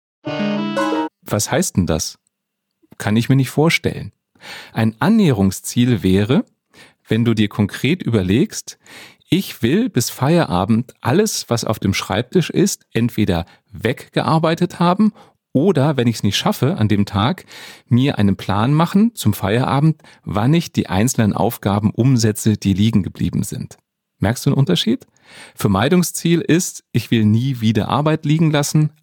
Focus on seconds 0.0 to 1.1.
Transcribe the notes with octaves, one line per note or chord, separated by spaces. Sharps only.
D3 D#3 D4 D#4
G#3
E4
D#4 C#5 G#5 B5 C6 F#6
A#4 A#5